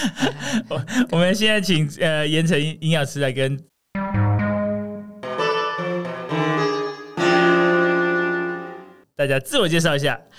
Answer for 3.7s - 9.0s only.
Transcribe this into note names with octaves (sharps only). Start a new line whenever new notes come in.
G3
G#2
G#3
B2
A4 B4 D5
F3
B2
D3 D#3
G#4
F#2 F3 G#3 C4 D4 E4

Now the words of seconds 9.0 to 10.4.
大家自我介绍一下。